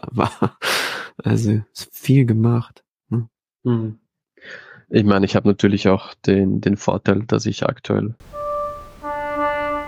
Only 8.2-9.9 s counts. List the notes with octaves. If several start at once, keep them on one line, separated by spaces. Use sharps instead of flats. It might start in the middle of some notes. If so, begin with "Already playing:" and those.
D5
D4
D4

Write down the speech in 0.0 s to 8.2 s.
war. Also ist viel gemacht. Hm? hm. Ich meine, ich habe natürlich auch den, den Vorteil, dass ich aktuell